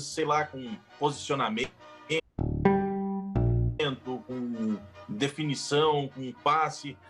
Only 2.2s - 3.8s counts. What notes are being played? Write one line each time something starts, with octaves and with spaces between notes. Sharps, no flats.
D1
G3
A#1